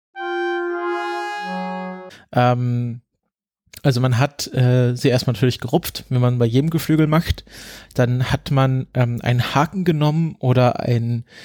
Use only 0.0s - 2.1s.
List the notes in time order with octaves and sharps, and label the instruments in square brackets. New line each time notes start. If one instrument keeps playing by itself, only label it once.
[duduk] F4 [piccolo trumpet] G5
[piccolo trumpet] G#4
[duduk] F#3